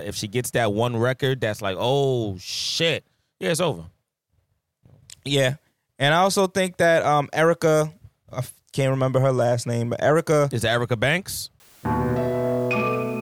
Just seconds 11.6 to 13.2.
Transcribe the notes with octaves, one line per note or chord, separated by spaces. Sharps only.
D#2 B2
E5
A3 D6 D#7